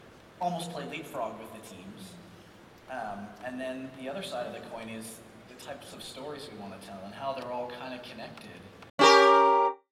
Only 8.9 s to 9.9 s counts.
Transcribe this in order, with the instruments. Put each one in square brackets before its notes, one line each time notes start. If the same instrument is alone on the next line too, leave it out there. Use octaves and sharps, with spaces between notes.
[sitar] C#4 G4 A#4